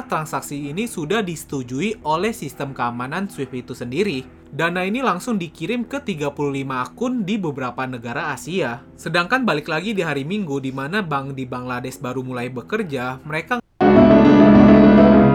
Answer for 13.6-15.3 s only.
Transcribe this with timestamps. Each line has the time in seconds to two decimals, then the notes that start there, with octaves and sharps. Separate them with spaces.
13.81 C#2 D4 F#4
13.95 B2 E4
14.10 A3 D4
14.25 C#2 D4
14.40 C#2 E4
14.55 B2 D4
14.68 A3 E4
14.83 C#2 D4
14.98 B3 E4
15.12 C#3